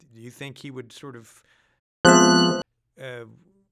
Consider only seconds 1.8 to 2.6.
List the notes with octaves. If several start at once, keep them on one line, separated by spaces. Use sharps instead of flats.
F3 G#3 B3 C4 E5 F#6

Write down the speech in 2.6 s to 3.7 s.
uh,